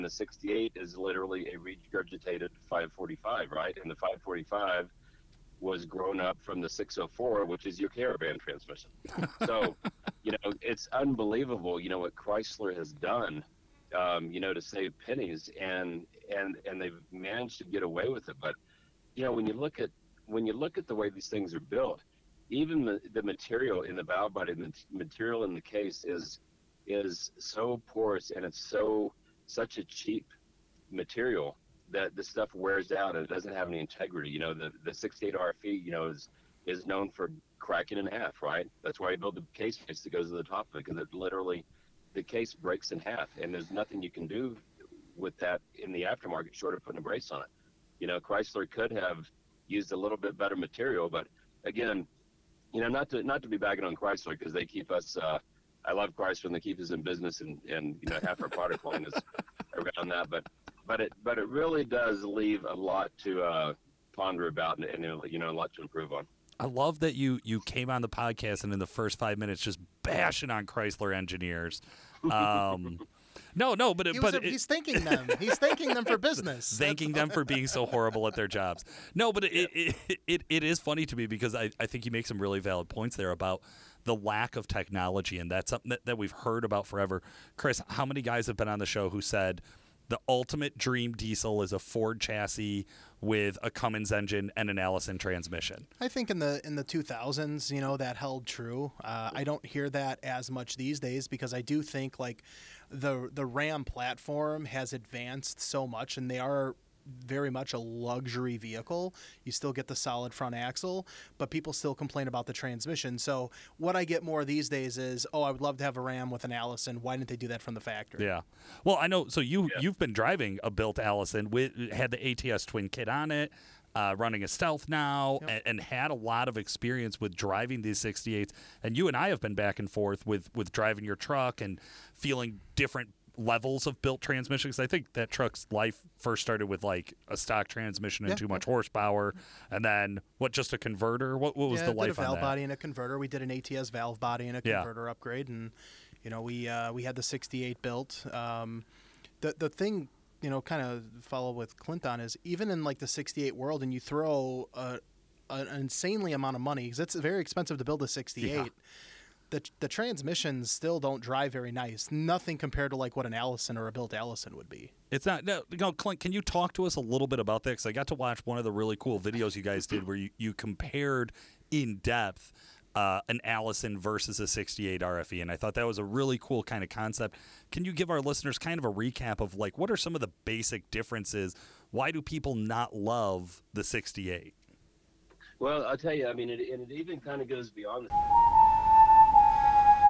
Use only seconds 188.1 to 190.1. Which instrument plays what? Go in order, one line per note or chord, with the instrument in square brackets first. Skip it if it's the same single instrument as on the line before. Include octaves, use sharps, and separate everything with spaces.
[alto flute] G#5
A#5
A5
G#5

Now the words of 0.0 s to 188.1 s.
the 68 is literally a regurgitated 545, right? And the 545 was grown up from the 604, which is your caravan transmission. so, you know, it's unbelievable, you know, what Chrysler has done, um, you know, to save pennies, and and and they've managed to get away with it. But, you know, when you look at when you look at the way these things are built, even the, the material in the valve body, the material in the case is is so porous and it's so such a cheap material that the stuff wears out and it doesn't have any integrity. You know, the the 68 RFE, you know, is is known for cracking in half, right? That's why I build the case base that goes to the top of it because it literally the case breaks in half and there's nothing you can do with that in the aftermarket short of putting a brace on it. You know, Chrysler could have used a little bit better material, but again, you know, not to not to be bagging on Chrysler because they keep us. Uh, I love Chrysler and they keep us in business, and and you know half our product line is around that. But but it but it really does leave a lot to uh, ponder about and, and you know a lot to improve on. I love that you you came on the podcast and in the first five minutes just bashing on Chrysler engineers. Um, no, no, but he but it, he's thanking them. He's thanking them for business. thanking them for being so horrible at their jobs. No, but it, it, it, it is funny to me because I, I think you make some really valid points there about the lack of technology, and that's something that, that we've heard about forever. Chris, how many guys have been on the show who said the ultimate dream diesel is a Ford chassis with a Cummins engine and an Allison transmission. I think in the in the 2000s, you know, that held true. Uh, I don't hear that as much these days because I do think like the the Ram platform has advanced so much, and they are very much a luxury vehicle. You still get the solid front axle, but people still complain about the transmission. So what I get more these days is, oh, I would love to have a Ram with an Allison. Why didn't they do that from the factory? Yeah. Well, I know. So you yeah. you've been driving a built Allison with had the ATS twin kit on it. Uh, running a stealth now yep. and, and, had a lot of experience with driving these 68s and you and i have been back and forth with with driving your truck and feeling different levels of built transmission because I think that truck's life first started with like a stock transmission and yeah, too much horsepower, and then what? Just a converter. What, what was yeah, the life did a valve body and a converter. We did an ATS valve body and a converter yeah. upgrade, and you know we uh, we had the '68 built. Um, the the thing you know kind of follow with Clint on is even in like the '68 world, and you throw a, an insanely amount of money because it's very expensive to build a '68 the the transmissions still don't drive very nice. Nothing compared to like what an Allison or a built Allison would be. It's not. No, no, Clint, can you talk to us a little bit about that? Because I got to watch one of the really cool videos you guys did where you, you compared in depth uh, an Allison versus a 68 RFE, and I thought that was a really cool kind of concept. Can you give our listeners kind of a recap of like what are some of the basic differences? Why do people not love the 68? Well, I'll tell you, I mean, it, and it even kind of goes beyond the